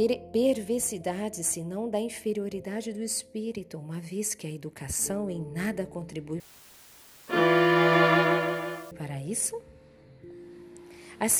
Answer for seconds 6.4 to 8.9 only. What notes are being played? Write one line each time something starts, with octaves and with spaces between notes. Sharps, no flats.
E3 F4 D5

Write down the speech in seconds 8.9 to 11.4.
para isso? As